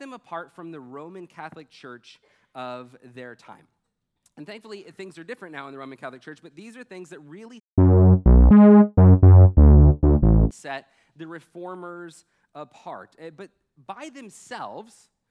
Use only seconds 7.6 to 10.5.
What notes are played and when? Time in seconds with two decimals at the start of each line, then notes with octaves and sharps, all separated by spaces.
7.78 F#2
8.26 B1
8.51 G#3
8.97 F#2
9.23 F#2
9.57 D2
10.03 D2
10.22 A1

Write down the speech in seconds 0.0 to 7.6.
them apart from the Roman Catholic Church of their time. And thankfully, things are different now in the Roman Catholic Church, but these are things that really